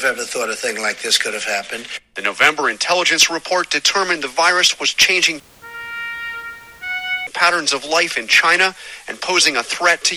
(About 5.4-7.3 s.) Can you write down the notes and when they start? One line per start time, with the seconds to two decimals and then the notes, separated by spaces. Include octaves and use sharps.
5.64 A#4
6.83 F#5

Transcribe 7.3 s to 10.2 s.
patterns of life in China and posing a threat to